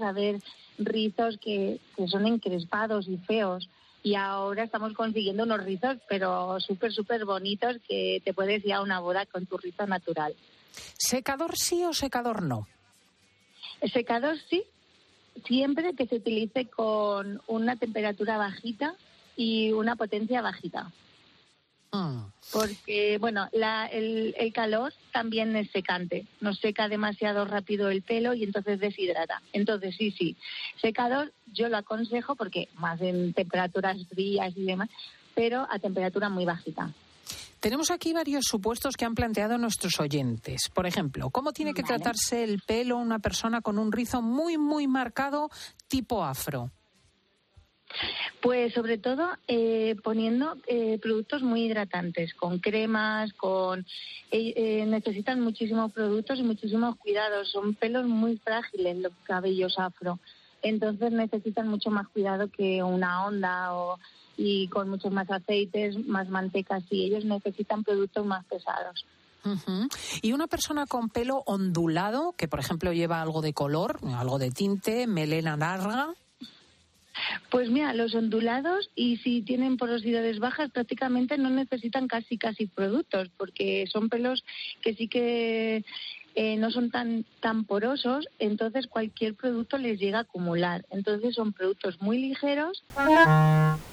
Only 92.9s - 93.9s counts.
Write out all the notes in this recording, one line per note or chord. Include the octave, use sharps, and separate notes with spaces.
C#4
D#4
E4
D#3